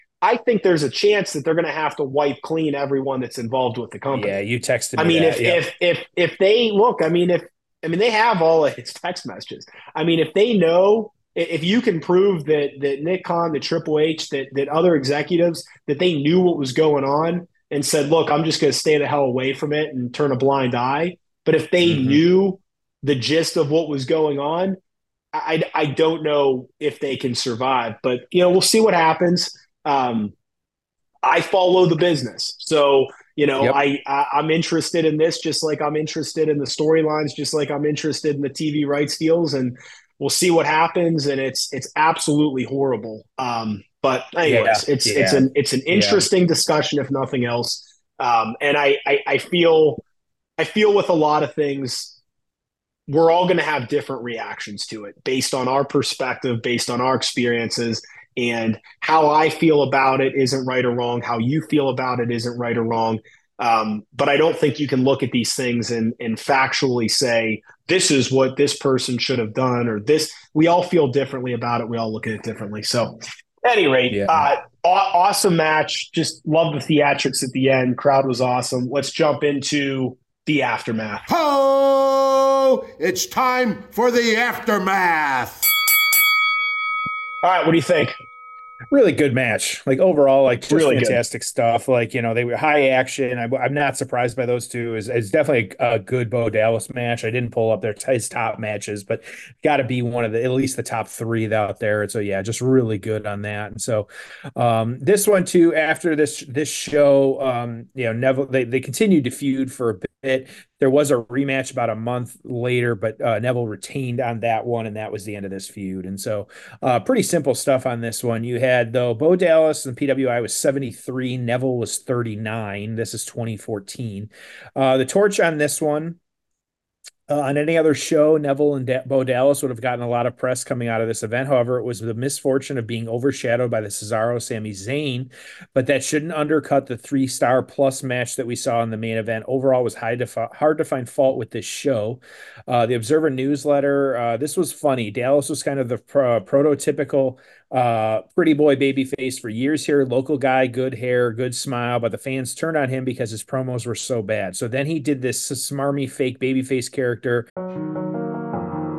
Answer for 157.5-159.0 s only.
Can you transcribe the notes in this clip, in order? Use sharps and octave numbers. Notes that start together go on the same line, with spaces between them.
F#3
D#3
F#3
A#3
A#3
F2
D#3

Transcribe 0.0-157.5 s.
I think there's a chance that they're going to have to wipe clean everyone that's involved with the company. Yeah, you texted me. I mean, that, if, yeah. if if if they look, I mean, if I mean they have all of his text messages. I mean, if they know, if you can prove that that Nick Khan, the Triple H, that that other executives that they knew what was going on and said, "Look, I'm just going to stay the hell away from it and turn a blind eye." But if they mm-hmm. knew the gist of what was going on, I I don't know if they can survive. But you know, we'll see what happens. Um, I follow the business, so you know yep. I, I am interested in this just like I'm interested in the storylines, just like I'm interested in the TV rights deals, and we'll see what happens. And it's it's absolutely horrible. Um, but anyways, yeah. it's yeah. it's an it's an interesting yeah. discussion if nothing else. Um, and I, I I feel I feel with a lot of things we're all going to have different reactions to it based on our perspective, based on our experiences. And how I feel about it isn't right or wrong. How you feel about it isn't right or wrong. Um, but I don't think you can look at these things and, and factually say, this is what this person should have done, or this. We all feel differently about it. We all look at it differently. So, at any rate, yeah. uh, aw- awesome match. Just love the theatrics at the end. Crowd was awesome. Let's jump into the aftermath. Ho! It's time for the aftermath. All right, what do you think? Really good match. Like overall, like just really fantastic good. stuff. Like you know, they were high action. I, am not surprised by those two. It's, it's definitely a, a, good Bo Dallas match. I didn't pull up their his top matches, but got to be one of the at least the top three out there. And so yeah, just really good on that. And so um, this one too. After this this show, um, you know, Neville they they continued to feud for a bit. There was a rematch about a month later, but uh, Neville retained on that one, and that was the end of this feud. And so, uh, pretty simple stuff on this one. You had though Bo Dallas and PWI was 73, Neville was 39. This is 2014. Uh, the torch on this one Uh, on any other show, Neville and da- Bo Dallas would have gotten a lot of press coming out of this event. However, it was the misfortune of being overshadowed by the Cesaro Sami Zayn, but that shouldn't undercut the three star plus match that we saw in the main event. Overall, was high hard to find fault with this show. Uh, the Observer newsletter, uh, this was funny. Dallas was kind of the pro- prototypical uh, pretty boy baby face for years here. Local guy, good hair, good smile, but the fans turned on him because his promos were so bad. So then he did this smarmy fake baby face character